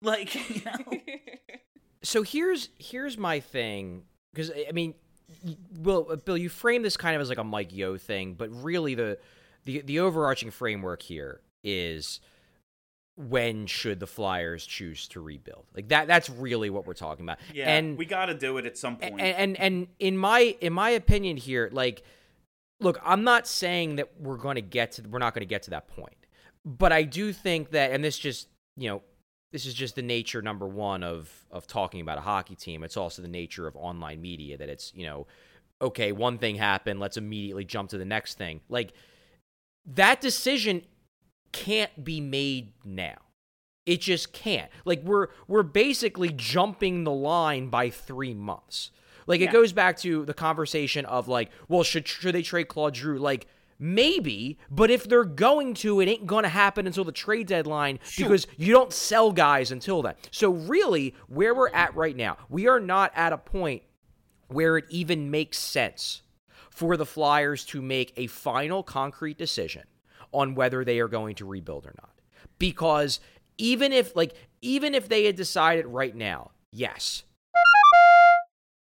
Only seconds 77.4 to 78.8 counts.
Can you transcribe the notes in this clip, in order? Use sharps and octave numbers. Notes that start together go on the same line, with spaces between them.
F5
F6
G#5
D6
F5